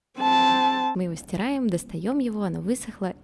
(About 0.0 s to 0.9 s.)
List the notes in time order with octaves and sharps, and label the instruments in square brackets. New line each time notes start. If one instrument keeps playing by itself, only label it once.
[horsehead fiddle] C4 A5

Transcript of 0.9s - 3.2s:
мы его стираем, достаем его, оно высохло,